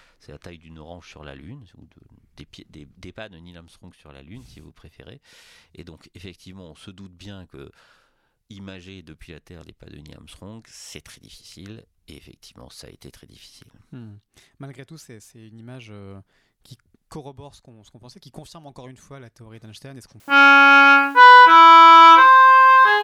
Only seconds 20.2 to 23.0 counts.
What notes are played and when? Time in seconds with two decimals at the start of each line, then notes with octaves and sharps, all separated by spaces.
20.30 C#4
21.16 B4
21.47 E4
22.17 C5
22.86 G#4